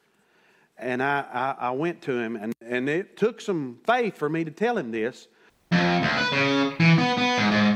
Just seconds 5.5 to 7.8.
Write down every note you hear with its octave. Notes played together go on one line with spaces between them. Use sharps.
F2
D2
B4
C#3
E3
B3
B3
G#2
G#2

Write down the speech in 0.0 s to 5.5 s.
And I, I, I, went to him, and, and it took some faith for me to tell him this